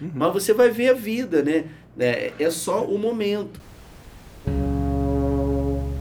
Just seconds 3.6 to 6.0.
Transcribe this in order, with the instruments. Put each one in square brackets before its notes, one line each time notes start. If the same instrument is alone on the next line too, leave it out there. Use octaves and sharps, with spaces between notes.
[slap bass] C#2 A#2 F#3 [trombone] C#3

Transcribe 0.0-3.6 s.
Mas você vai ver a vida, né? É, é só o momento.